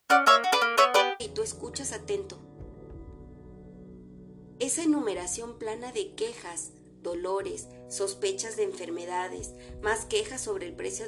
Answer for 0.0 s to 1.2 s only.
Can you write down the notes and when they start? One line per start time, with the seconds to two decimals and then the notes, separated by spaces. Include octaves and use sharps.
0.10 C#4 D5 F#5
0.26 A#3 C#5 E5
0.44 F#4
0.52 B4 D5
0.61 A#3
0.78 B3 C#5 E5
0.94 G4 B4 D5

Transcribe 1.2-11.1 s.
y tú escuchas atento. Esa enumeración plana de quejas, dolores, sospechas de enfermedades, más quejas sobre el precio